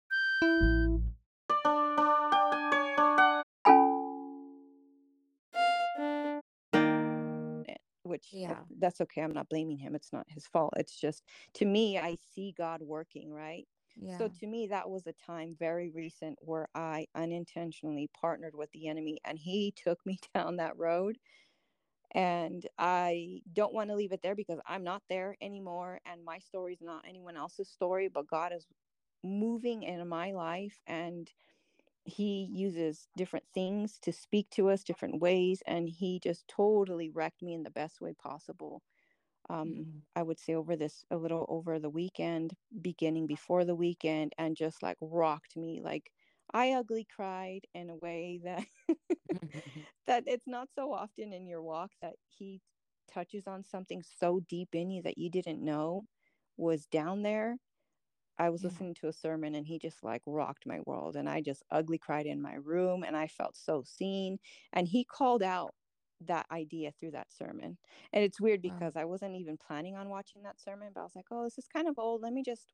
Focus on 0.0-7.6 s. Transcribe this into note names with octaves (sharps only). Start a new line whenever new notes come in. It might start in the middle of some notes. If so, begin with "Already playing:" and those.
G6
E4
A1 F3
D5
D4
D4
G5
G#5
C#5
D4
F#5
C#4 F4 A4 G#5 B5
F5
D4
D#3 A#3 D5 G5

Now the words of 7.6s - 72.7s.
it, which uh, Yeah. that's okay. I'm not blaming him. It's not his fault. It's just to me, I see God working, right? yeah. So to me, that was a time very recent where I unintentionally partnered with the enemy and he took me down that road. And I don't want to leave it there because I'm not there anymore. And my story is not anyone else's story, but God is moving in my life and he uses different things to speak to us different ways and he just totally wrecked me in the best way possible. Um Mhm. i would say over this a little over the weekend beginning before the weekend and just like rocked me. Like i ugly cried in a way that that it's not so often in your walk that he touches on something so deep in you that you didn't know was down there I was Yeah. listening to a sermon and he just like rocked my world and I just ugly cried in my room and I felt so seen and he called out that idea through that sermon. And it's weird Wow. because I wasn't even planning on watching that sermon but I was like, "Oh, this is kind of old. Let me just